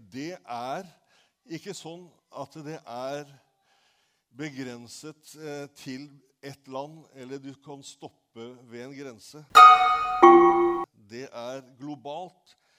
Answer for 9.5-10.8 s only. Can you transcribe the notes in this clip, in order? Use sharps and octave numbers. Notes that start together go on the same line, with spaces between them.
F#5 D#6 F6
F4 G5 C#6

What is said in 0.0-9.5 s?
Det er ikke sånn at det er begrenset eh, til ett land, eller du kan stoppe ved en grense.